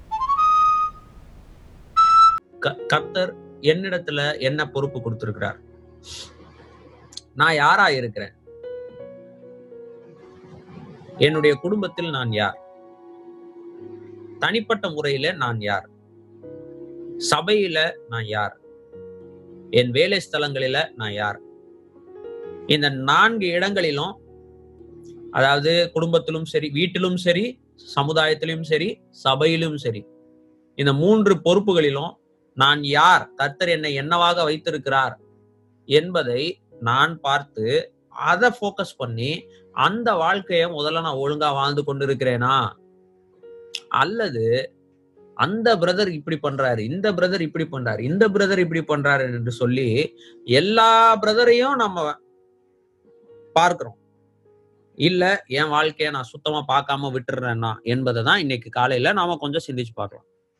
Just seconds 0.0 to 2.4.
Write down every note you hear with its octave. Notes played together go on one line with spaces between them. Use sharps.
A5
C6
C#6
D#6
E6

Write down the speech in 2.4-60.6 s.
க- கர்த்தர் என்னிடத்துல என்ன பொறுப்பு கொடுத்திருக்கிறார்? நான் யாரா இருக்கிறேன்? என்னுடைய குடும்பத்தில் நான் யார்? தனிப்பட்ட முறையில நான் யார்? சபையில நான் யார்? என் வேலை ஸ்தலங்களில நான் யார்? இந்த நான்கு இடங்களிலும் அதாவது குடும்பத்திலும் சரி வீட்டிலும் சரி சமுதாயத்திலும் சரி சபையிலும் சரி இந்த மூன்று பொறுப்புகளிலும் நான் யார்? கர்த்தர் என்னை என்னவாக வைத்திருக்கிறார்? என்பதை நான் பார்த்து அதை ஃபோக்கஸ் பண்ணி அந்த வாழ்க்கைய முதல்ல நான் ஒழுங்கா வாழ்ந்து கொண்டிருக்கிறேனா? அல்லது அந்த பிரதர் இப்படி பண்றாரு இந்த பிரதர் இப்படி பண்றாரு இந்த பிரதர் இப்படி பண்றாரு என்று சொல்லி எல்லா பிரதரையும் நம்ம பார்க்கிறோம். இல்ல என் வாழ்க்கைய நான் சுத்தமா பார்க்காம விட்டுறேன்னா என்பதை தான் இன்னைக்கு காலையில நாம கொஞ்சம் சிந்திச்சு பார்க்கலாம்.